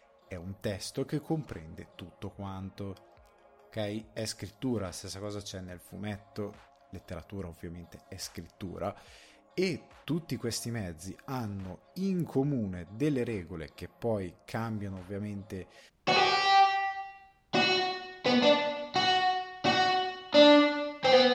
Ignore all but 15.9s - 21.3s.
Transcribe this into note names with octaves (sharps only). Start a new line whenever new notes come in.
F#4
G4
F#4
B3
D4
F#4
F#4
D4
C4
B3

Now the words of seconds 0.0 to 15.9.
È un testo che comprende tutto quanto. Ok? È scrittura, stessa cosa c'è nel fumetto, letteratura ovviamente è scrittura e tutti questi mezzi hanno in comune delle regole che poi cambiano ovviamente